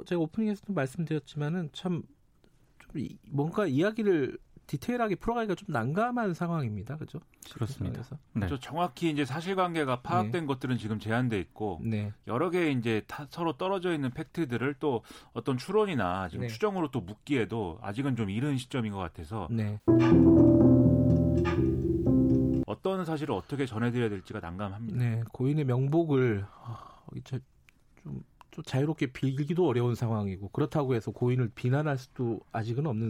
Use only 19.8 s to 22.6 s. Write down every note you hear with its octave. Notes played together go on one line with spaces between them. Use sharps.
B2 E4
E2 C4
E4
B2 D4
B2 C4
E2
E2
F3
C2
F3
C2 C4
C2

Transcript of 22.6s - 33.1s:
어떤 사실을 어떻게 전해드려야 될지가 난감합니다. 네, 고인의 명복을 어, 좀, 좀 자유롭게 빌기도 어려운 상황이고 그렇다고 해서 고인을 비난할 수도 아직은 없는